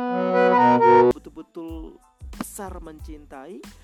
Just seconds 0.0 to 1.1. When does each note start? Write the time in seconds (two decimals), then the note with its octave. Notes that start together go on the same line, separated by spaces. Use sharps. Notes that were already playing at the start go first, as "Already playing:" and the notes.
Already playing: B3
0.10 F#3
0.33 B3 B4
0.51 B4
0.56 B2 A#4
0.79 B2 A#4